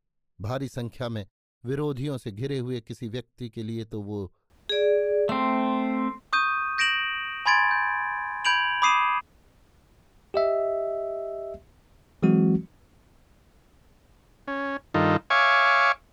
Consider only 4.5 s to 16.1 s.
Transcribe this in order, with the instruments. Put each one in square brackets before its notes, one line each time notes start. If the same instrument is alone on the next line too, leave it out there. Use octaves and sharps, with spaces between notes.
[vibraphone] G#4 D5
[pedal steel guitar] A3 C4 [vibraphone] C6
[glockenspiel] C#6 D#6 G6 D#7
G6 A#6 D7 E7 F#7
G#5 B5 C6 G#6 A6 D7
G6
B5 G6 G#6 D7 F7 F#7
B5 D6 D#6 C7 D#7 E7
[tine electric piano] G4 D#5 E5
E3 F#3 G#3 C4 F#4
[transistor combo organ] C#4
G2 D#3 D#4 F4 A4
C#5 E5 F5 G#5 C#6 D6